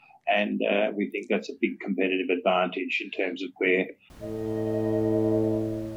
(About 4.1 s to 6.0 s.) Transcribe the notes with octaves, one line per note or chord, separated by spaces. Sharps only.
A2 D#5